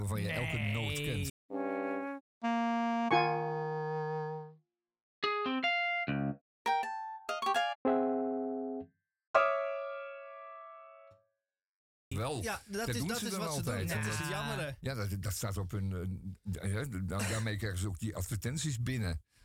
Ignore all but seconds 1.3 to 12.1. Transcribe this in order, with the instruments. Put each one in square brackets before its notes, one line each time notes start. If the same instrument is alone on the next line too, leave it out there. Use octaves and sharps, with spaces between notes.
[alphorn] G2 [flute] C#4
[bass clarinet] A#3
[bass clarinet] D#3 [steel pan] F4 G#5 C#6
[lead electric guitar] G#4
C4
F5
C#2
[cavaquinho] A#4 G5
A5
D#5 F5
G4 C#6
D5 F5 G#5
[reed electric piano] C4 G#4 E5 F#5
[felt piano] C#5 E5 D6 D#6 F6